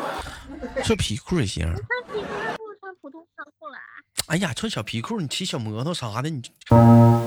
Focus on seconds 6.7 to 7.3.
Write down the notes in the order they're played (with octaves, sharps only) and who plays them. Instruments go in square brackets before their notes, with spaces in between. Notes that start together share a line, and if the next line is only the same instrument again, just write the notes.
[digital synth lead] A#2